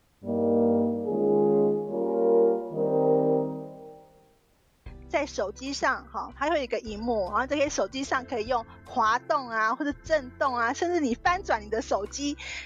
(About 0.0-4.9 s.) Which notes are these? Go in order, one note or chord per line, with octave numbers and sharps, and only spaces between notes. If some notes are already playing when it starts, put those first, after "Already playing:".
G2 G3 A#3 D#4
D#3 G#3 C#4 F4 G#4
G3 A#3 C#4 F4 A#4
D#3 G3 C4 D#4 A#4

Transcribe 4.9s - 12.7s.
在手机上哈，它会有一个荧幕，然后这些手机上可以用滑动啊，或者震动啊，甚至你翻转你的手机，